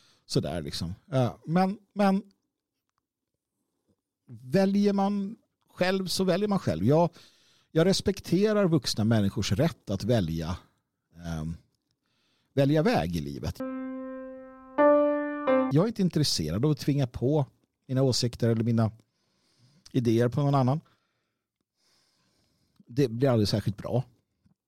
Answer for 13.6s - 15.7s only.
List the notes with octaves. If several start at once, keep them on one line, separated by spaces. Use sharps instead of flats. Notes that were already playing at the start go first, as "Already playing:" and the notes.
Already playing: C4
D4
C4